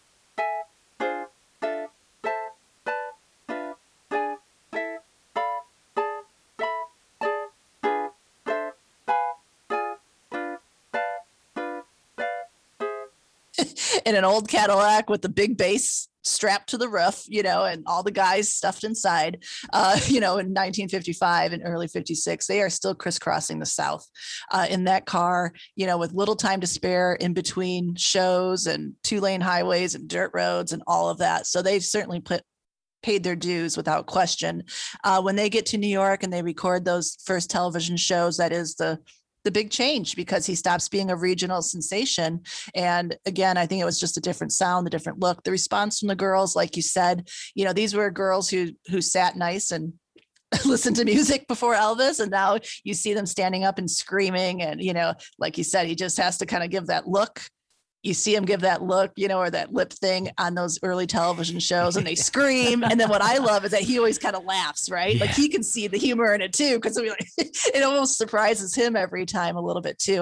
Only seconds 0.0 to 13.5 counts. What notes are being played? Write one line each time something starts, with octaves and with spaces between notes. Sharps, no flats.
A4 E5 G#5
D4 F4 G#4 C5
D4 F4 A4 E5
A4 C5 E5 A5
B4 D5 A5
D4 F4 B4 E5
D4 G#4 D5 G#5
E4 A4 E5
A4 D5 F5 B5
G#4 D5 A5
A4 E5 B5
G#4 D5 A5
D4 F4 G#4 B4
D4 A4 C5 E5
B4 F5 G#5 B5
F4 G#4 D5 G#5
D4 F4 B4
B4 D5 F5 A5
D4 F4 B4
B4 D5 F5
G#4 C5 E5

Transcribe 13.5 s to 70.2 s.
in an old Cadillac with the big bass strapped to the roof, you know, and all the guys stuffed inside. Uh, you know, in 1955 and early 56, they are still crisscrossing the South uh, in that car, you know, with little time to spare in between shows and two lane highways and dirt roads and all of that. So they've certainly put paid their dues without question. Uh, when they get to New York and they record those first television shows, that is the the big change because he stops being a regional sensation. And again, I think it was just a different sound, a different look. The response from the girls, like you said, you know, these were girls who who sat nice and listened to music before Elvis, and now you see them standing up and screaming. And you know, like you said, he just has to kind of give that look you see him give that look, you know, or that lip thing on those early television shows and they scream. and then what I love is that he always kind of laughs, right? Like he can see the humor in it too. Cause like, it almost surprises him every time a little bit too.